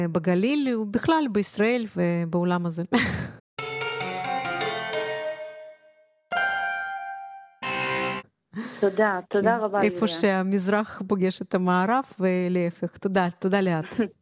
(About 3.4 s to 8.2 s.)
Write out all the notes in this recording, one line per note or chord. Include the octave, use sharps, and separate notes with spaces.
A4
A#4
F#3
C4
F3
A3
D#4
F5 G5
G3 C4